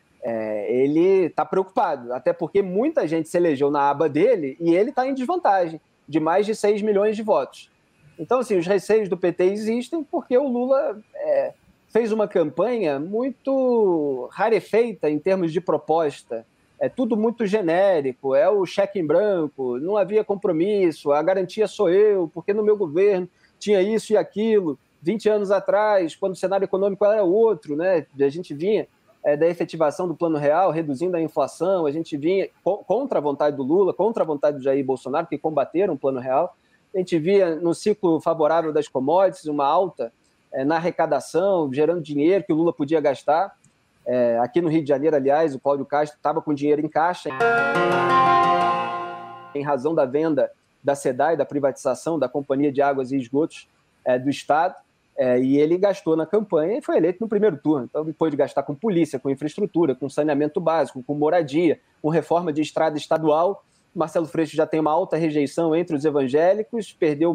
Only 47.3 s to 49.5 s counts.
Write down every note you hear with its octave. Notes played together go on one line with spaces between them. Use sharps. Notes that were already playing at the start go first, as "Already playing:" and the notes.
Already playing: C3
A#3
C#4
F3
C3
C4
F4
F3
A#2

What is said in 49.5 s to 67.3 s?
em razão da venda da SEDAI, da privatização da Companhia de Águas e Esgotos é, do Estado. É, e ele gastou na campanha e foi eleito no primeiro turno. Então, depois de gastar com polícia, com infraestrutura, com saneamento básico, com moradia, com reforma de estrada estadual, Marcelo Freixo já tem uma alta rejeição entre os evangélicos, perdeu um